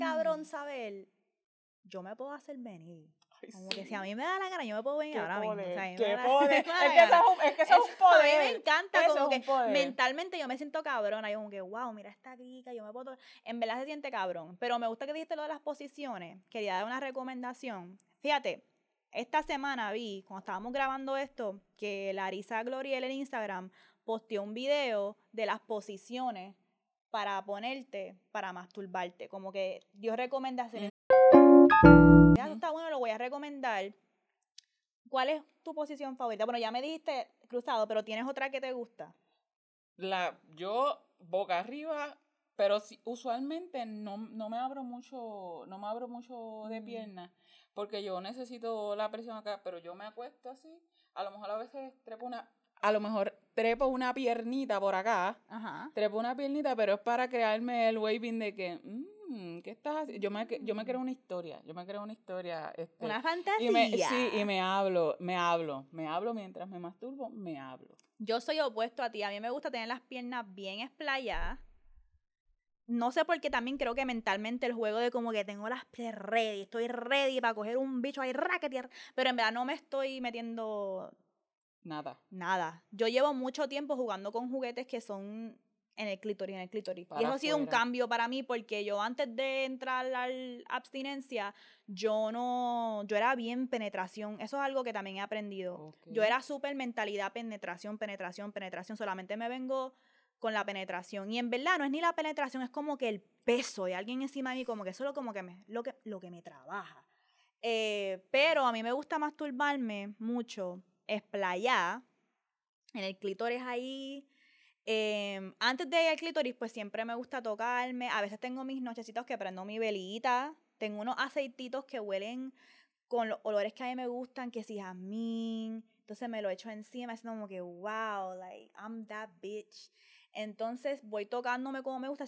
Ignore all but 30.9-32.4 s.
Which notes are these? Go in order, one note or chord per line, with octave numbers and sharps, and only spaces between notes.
C5 F#5
C#4 F4 D5
A5 D#6 G#6
B1 E3 D4 F6